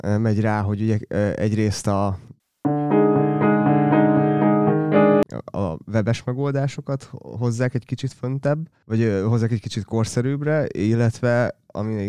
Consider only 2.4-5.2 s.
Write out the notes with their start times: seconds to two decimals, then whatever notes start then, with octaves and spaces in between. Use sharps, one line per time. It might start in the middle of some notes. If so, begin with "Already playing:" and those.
2.65 D3
2.90 G#3 D#4 G#4
3.15 D3
3.41 G#3 D#4 G#4
3.66 D3
3.91 G#3 D#4 G#4
4.17 D3
4.41 G#3 D#4 G#4
4.67 D#3
4.92 G#3 D4 G#4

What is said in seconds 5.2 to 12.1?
a webes megoldásokat hozzák egy kicsit föntebb, vagy hozzák egy kicsit korszerűbbre, illetve ami még